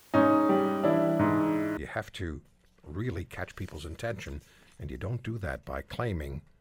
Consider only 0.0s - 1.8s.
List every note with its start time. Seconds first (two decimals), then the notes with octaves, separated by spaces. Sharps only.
0.14 G#2 C#4 D#4
0.49 G3
0.84 E3 D4 E4
1.19 G#2